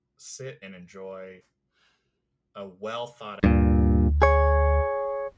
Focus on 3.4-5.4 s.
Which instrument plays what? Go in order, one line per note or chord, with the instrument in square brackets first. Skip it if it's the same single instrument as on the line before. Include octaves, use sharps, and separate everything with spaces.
[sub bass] D2 [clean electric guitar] G2 A#2
[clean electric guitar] G#4 C#5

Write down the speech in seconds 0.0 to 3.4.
sit and enjoy a well thought